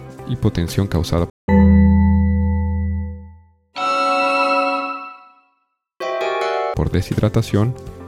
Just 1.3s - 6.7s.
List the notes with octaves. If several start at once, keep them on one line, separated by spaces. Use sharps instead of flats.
E2 G3 B4 A5 B6
C#4 F#5 B5 C#6 E6 F6
F#4 C5 D#5 E5 G5
G4 A#4 D#5 G#5 C#6 D7
D5 E5 F#5 E6 F#6 C7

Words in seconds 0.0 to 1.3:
hipotensión causada